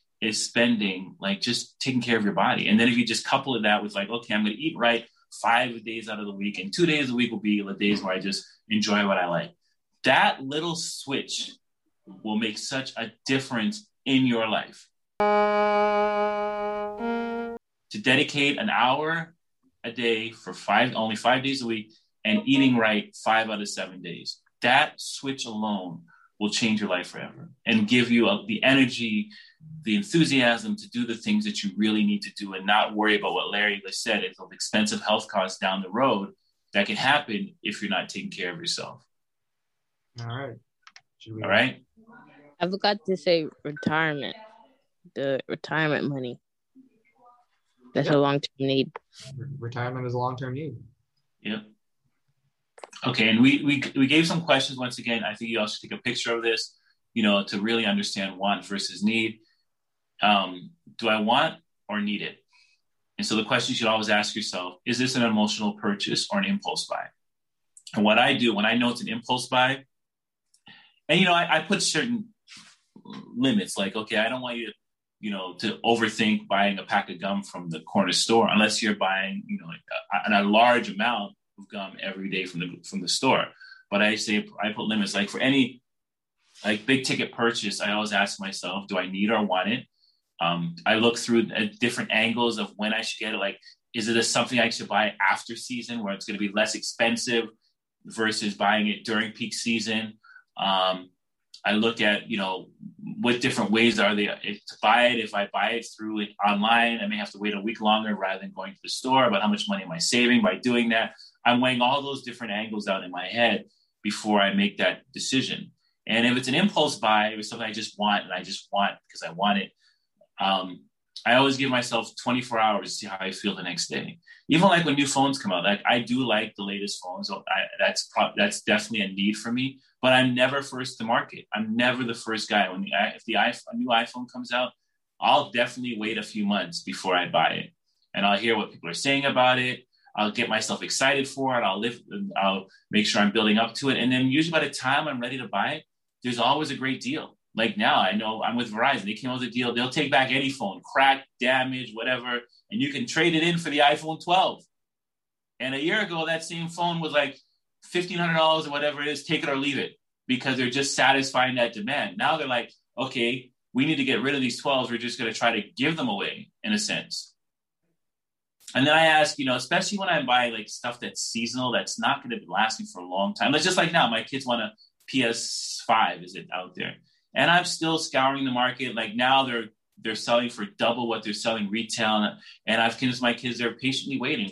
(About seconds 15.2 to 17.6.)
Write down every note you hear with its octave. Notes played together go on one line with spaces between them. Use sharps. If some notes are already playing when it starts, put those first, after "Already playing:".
Already playing: G#3
A#3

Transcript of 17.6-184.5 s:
To dedicate an hour a day for five, only five days a week, and eating right five out of seven days. That switch alone will change your life forever and give you a, the energy, the enthusiasm to do the things that you really need to do and not worry about what Larry said, it's of expensive health costs down the road that can happen if you're not taking care of yourself. All right. All right. I forgot to say retirement, the retirement money. That's Yep. a long term need. Retirement is a long term need. Yep. Okay, and we, we we gave some questions once again. I think you also take a picture of this, you know, to really understand want versus need. Um, do I want or need it? And so the question you should always ask yourself: Is this an emotional purchase or an impulse buy? And what I do when I know it's an impulse buy, and you know, I, I put certain limits, like okay, I don't want you to, you know, to overthink buying a pack of gum from the corner store unless you're buying, you know, a, a large amount gum every day from the from the store. But I say I put limits. Like for any like big ticket purchase, I always ask myself, do I need or want it? Um, I look through uh, different angles of when I should get it. Like, is it a, something I should buy after season where it's going to be less expensive versus buying it during peak season? Um, I look at, you know, what different ways are they to buy it. If I buy it through it online, I may have to wait a week longer rather than going to the store. But how much money am I saving by doing that? I'm weighing all those different angles out in my head before I make that decision. And if it's an impulse buy, it was something I just want and I just want because I want it, um, I always give myself 24 hours to see how I feel the next day. Even like when new phones come out, like I do like the latest phones. I, that's pro- that's definitely a need for me. But I'm never first to market. I'm never the first guy. When the if the iPhone, a new iPhone comes out, I'll definitely wait a few months before I buy it, and I'll hear what people are saying about it. I'll get myself excited for it. I'll live. I'll make sure I'm building up to it, and then usually by the time I'm ready to buy it, there's always a great deal. Like now, I know I'm with Verizon. They came out with a deal. They'll take back any phone, crack, damage, whatever, and you can trade it in for the iPhone 12. And a year ago, that same phone was like fifteen hundred dollars or whatever it is. Take it or leave it because they're just satisfying that demand. Now they're like, okay, we need to get rid of these 12s. We're just going to try to give them away in a sense. And then I ask, you know, especially when I buy like stuff that's seasonal, that's not going to last me for a long time. Like just like now, my kids want a PS5, is it out there? And I'm still scouring the market. Like now they're they're selling for double what they're selling retail. And I've convinced my kids they're patiently waiting.